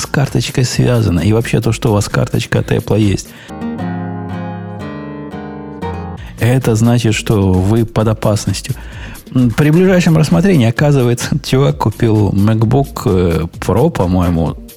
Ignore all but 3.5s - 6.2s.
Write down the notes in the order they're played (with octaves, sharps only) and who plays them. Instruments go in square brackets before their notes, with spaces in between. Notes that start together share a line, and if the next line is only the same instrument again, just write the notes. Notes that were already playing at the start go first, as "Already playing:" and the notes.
Already playing: [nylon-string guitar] D#2 D#3 G#3
A#3
G#2 F3 G#3 C4
G#2 F3 G#3
D#2 D3 G#3
D#2 D3 G#3
F2 D#3 G#3 A#4
G#4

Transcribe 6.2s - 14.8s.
это значит, что вы под опасностью. При ближайшем рассмотрении, оказывается, чувак купил MacBook э, Pro, по-моему,